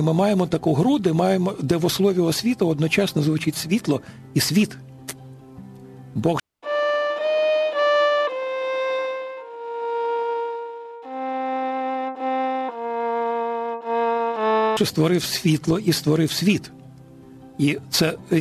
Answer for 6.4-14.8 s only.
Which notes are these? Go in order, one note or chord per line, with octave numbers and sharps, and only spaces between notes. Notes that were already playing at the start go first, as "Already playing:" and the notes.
D5
D#5
D5
C5
A#4
C4
C4
A#3
A#3
A3